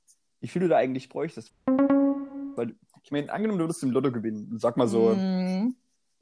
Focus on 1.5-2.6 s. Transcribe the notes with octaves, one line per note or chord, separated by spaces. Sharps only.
C4
C#4
C#4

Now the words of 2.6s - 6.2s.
Weil, ich meine, angenommen, du würdest im Lotto gewinnen, sag mal so Mhm.